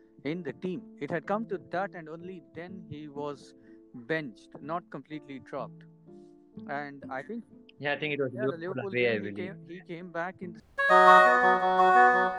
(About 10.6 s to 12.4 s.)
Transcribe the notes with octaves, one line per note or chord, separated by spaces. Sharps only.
C#5
F#3 D#5
F#4
B3
F#3
F#3
F#4
B3
F#3